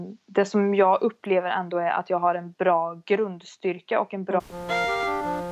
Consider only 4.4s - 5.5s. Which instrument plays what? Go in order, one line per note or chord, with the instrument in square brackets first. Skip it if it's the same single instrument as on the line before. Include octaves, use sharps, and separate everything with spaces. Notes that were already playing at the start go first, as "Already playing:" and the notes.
[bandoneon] F3
[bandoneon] A#4 [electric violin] F5
[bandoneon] G4
D4
F3